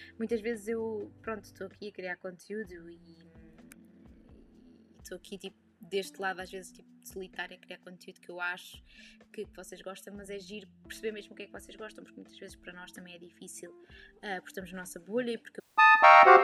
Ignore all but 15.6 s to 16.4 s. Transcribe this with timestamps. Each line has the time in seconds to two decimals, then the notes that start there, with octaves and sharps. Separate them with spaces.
15.78 A5 D#6
16.03 D#5 F5 G5 A#5 C#6 E6
16.26 F#4 G4 C5 F5 F#5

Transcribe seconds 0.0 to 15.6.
muitas vezes eu, pronto, estou aqui a criar conteúdo e estou aqui tipo deste lado às vezes tipo solitária a criar conteúdo que eu acho que vocês gostam, mas é giro perceber mesmo o que é que vocês gostam, porque muitas vezes para nós também é difícil, uh, porque estamos na nossa bolha e porque